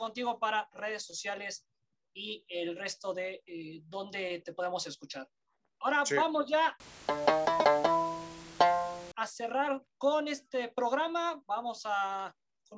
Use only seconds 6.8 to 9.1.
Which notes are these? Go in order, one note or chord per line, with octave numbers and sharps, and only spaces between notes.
D3 D4
D#3 D#4
E3 E4
D#4
D3 D4
E3 E4
F3 F4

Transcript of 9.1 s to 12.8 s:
a cerrar con este programa. Vamos a con